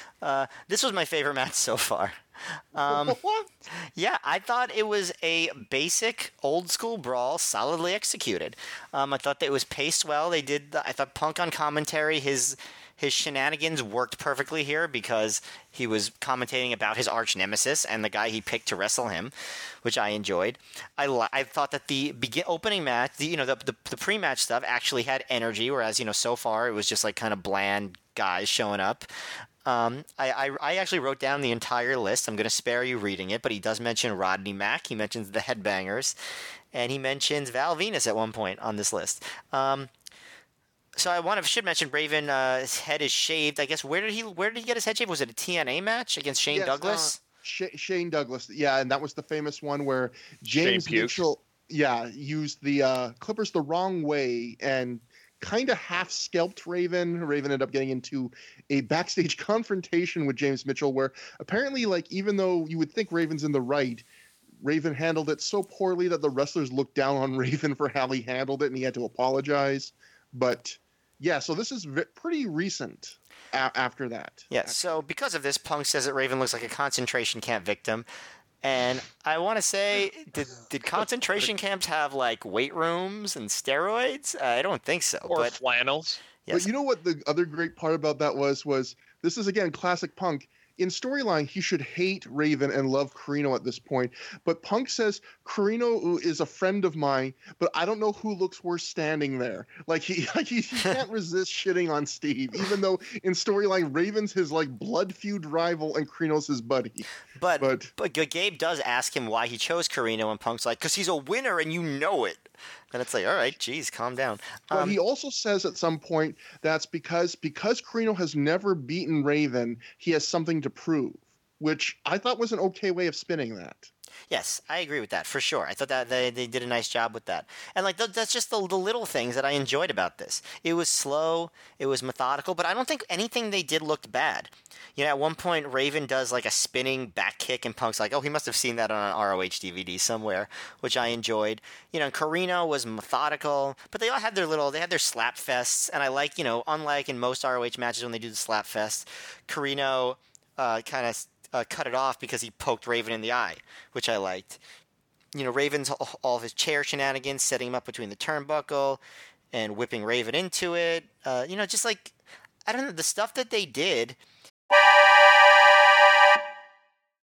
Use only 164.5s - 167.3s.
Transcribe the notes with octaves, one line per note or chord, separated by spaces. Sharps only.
D5 G5 G#5 A#5 B5